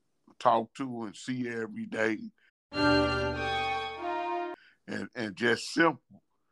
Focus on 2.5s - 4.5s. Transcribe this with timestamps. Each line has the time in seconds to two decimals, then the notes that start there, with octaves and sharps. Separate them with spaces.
2.74 D#2 B2 D4 G4 F6 G6
3.34 A4 G5 C#6 D#6
3.99 D#4 F4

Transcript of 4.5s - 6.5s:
and and just simple,